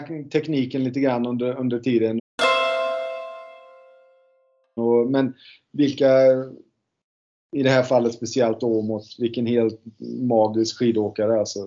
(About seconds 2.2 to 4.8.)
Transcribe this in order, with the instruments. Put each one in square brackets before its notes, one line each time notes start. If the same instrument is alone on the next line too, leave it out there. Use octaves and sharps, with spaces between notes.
[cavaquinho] C5 E5 F5